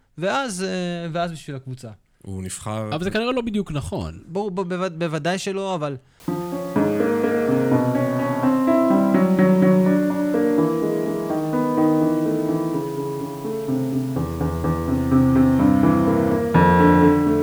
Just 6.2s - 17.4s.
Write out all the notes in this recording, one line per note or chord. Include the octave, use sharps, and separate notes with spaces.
F3
C#4
G#2
A#3
A#3
C3
B2
C#4
C#4
C4
E4
G3
F#3
F#3
F#3
D4
D4
A#3
E3
G#3
G#3
D#3
B3
D#3
E3
A3
E3
C#3
C#3
C#3
A3
C3
C3
E2
E2
E2
C3
C3
C3
G2
E3
A#3
A#3
F2
D3
D3
A3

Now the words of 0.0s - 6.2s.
ואז, אה, ואז בשביל הקבוצה. הוא נבחר... אבל זה כנראה לא בדיוק נכון. ברור, בוודאי שלא, אבל